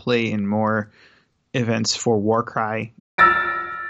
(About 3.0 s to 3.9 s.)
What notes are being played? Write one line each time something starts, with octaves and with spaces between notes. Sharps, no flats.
E6 F6 A6 A#6 D7